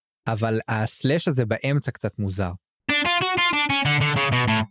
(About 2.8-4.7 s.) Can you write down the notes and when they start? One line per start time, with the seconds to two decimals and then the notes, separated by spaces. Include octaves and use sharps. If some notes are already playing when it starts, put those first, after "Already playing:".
2.90 D4
3.06 F4
3.22 F#4
3.38 F4
3.53 D4
3.70 C#4
3.85 D3
4.01 D3
4.16 C#3
4.32 B2
4.48 A2